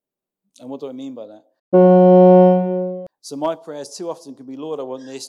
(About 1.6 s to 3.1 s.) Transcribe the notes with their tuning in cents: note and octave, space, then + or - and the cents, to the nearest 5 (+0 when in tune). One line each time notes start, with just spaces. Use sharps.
F#3 -25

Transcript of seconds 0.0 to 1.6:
And what do I mean by that?